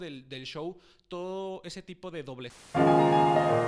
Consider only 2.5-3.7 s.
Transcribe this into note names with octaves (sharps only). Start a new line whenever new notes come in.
D#2 C#3 F3 G#3 F5
G#5
A#5
G#5
F5
D#5
A#2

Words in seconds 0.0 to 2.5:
del, show todo ese tipo de doble